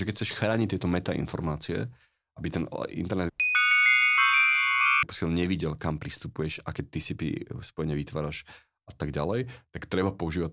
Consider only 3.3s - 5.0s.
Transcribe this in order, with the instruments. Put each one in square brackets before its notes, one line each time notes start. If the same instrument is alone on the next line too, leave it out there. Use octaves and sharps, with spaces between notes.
[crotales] D#7
D#6 F#6 C#7
C#7
C7
C#7
C#6 E6 G6 C7
D7
D6 D#7
F6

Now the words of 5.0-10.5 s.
posiel nevidel, kam pristupuješ, aké TCP spojenie vytváraš a tak ďalej, tak treba používať